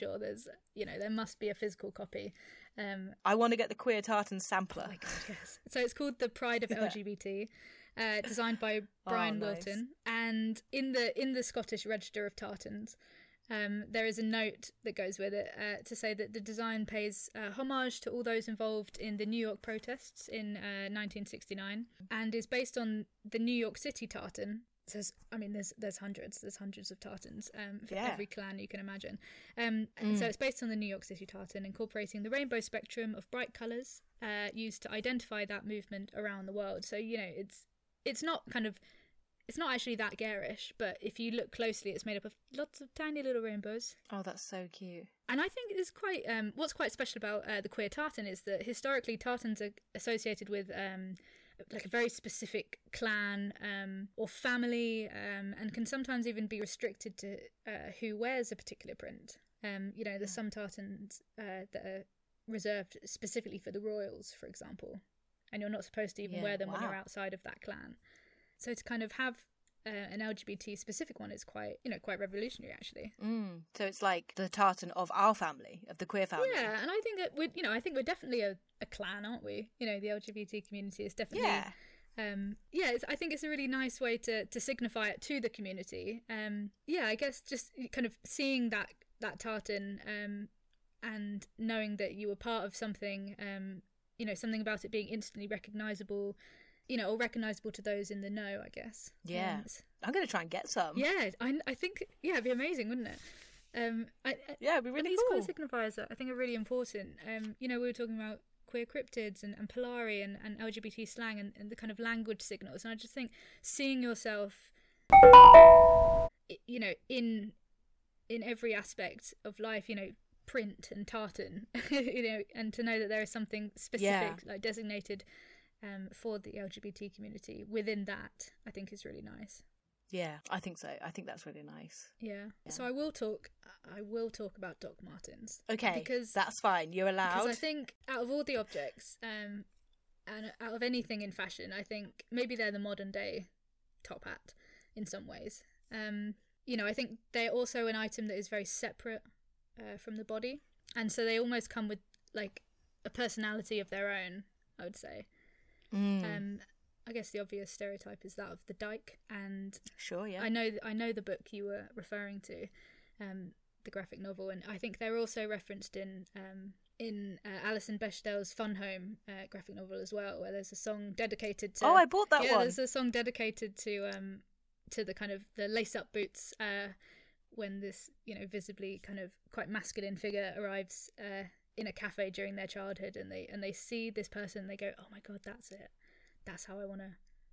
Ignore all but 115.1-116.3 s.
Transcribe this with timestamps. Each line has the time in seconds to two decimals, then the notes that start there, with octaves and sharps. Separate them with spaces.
115.13 G5
115.23 B4
115.33 B5
115.44 A#5
115.54 E5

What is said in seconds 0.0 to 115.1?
sure there's. You know, there must be a physical copy. Um, I want to get the queer tartan sampler. Oh god, yes. So it's called the Pride of LGBT, uh, designed by Brian Oh, nice. Wilton, and in the in the Scottish Register of Tartans. Um, there is a note that goes with it uh, to say that the design pays uh, homage to all those involved in the New York protests in uh, 1969 and is based on the New York City tartan. So I mean, there's there's hundreds, there's hundreds of tartans um, for Yeah. every clan you can imagine. Um, and So it's based on the New York City tartan, incorporating the rainbow spectrum of bright colours uh, used to identify that movement around the world. So you know, it's it's not kind of it's not actually that garish, but if you look closely, it's made up of lots of tiny little rainbows. Oh, that's so cute. And I think it's quite um, what's quite special about uh, the queer tartan is that historically tartans are associated with um, like a very specific clan um, or family, um, and can sometimes even be restricted to uh, who wears a particular print. Um, you know, there's some tartans uh, that are reserved specifically for the royals, for example, and you're not supposed to even Yeah, wear them when you're outside of that clan. So to kind of have uh, an LGBT specific one is quite, you know, quite revolutionary actually. Mm. So it's like the tartan of our family, of the queer family. Yeah, and I think that we're, you know, I think we're definitely a, a clan, aren't we? You know, the LGBT community is definitely, Yeah. um, yeah. It's, I think it's a really nice way to to signify it to the community. Um, yeah, I guess just kind of seeing that that tartan, um, and knowing that you were part of something, um, you know, something about it being instantly recognizable, you know, or recognizable to those in the know. I guess. Yeah. Um, I'm to try and get some. yeah, I, I think yeah, it'd be amazing, wouldn't it? Um, I, I, Yeah, it'd be really these cool. queer signifiers, are, I think, are really important. Um, you know, we were talking about queer cryptids and, and Polari and, and LGBT slang and, and the kind of language signals, and I just think seeing yourself,